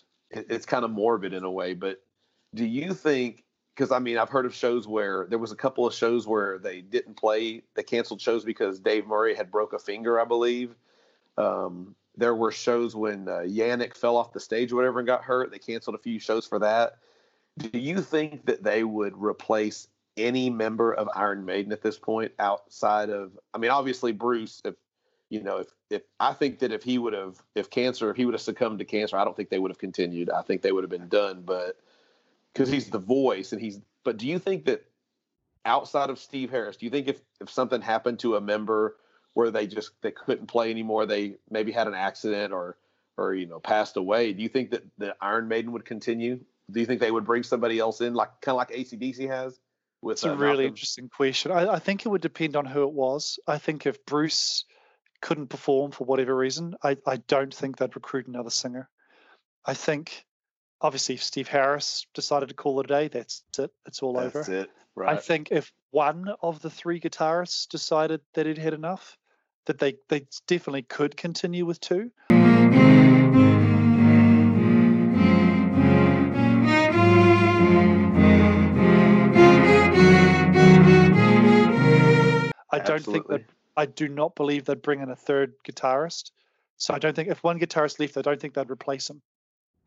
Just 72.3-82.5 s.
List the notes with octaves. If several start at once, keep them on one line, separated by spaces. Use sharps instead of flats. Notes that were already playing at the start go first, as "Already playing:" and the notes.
Already playing: A#2 F3 G#3
A#3
C3 D#3 G#3 C4
G#2 D#3 G#3 C4
A#3
G#2 D#3 F#3
A#2 F3 G#3
F#2 F3 G#3 C4
F#2 C#3 F3 G#3 C4
A#2 F#3 C#4
D#4
G#2 F#3 F4
F#2 F3 G#3
F2 D#3 G#3
C3 F3 G#3
F2 C#3 F3 G#3 F4
G#4
F2 D#3 F#3 F#4
F2 D#3 F#3 F#4
F#4
A#2 F3 G#3 G#4
G#4
C3 D#3 F#3 A#4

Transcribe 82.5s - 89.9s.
I don't think that I do not believe they'd bring in a third guitarist. So I don't think if one guitarist left, I don't think they'd replace him.